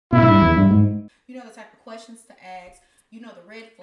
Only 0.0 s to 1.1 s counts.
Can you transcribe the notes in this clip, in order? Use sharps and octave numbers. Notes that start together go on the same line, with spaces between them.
B2 E4
G#2
G2
E2
G2
G#2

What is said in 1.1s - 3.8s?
You know the type of questions to ask. You know the red flags.